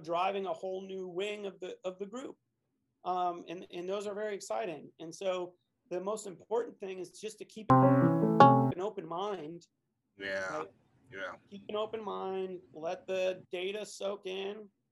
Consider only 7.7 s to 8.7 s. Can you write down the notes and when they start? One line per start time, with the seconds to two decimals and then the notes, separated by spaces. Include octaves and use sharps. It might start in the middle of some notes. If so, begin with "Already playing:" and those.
Already playing: C3 C4
7.82 C#4
8.02 E3
8.22 A3
8.40 C3 C#4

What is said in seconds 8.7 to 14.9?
an open mind. Yeah. Right? Yeah. Keep an open mind, let the data soak in,